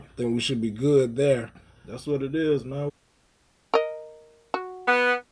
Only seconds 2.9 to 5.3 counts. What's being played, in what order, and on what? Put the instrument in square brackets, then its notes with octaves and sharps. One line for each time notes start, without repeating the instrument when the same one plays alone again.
[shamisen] A#4 D#5
F#4
[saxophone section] B3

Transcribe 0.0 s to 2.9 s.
I think we should be good there. That's what it is, man.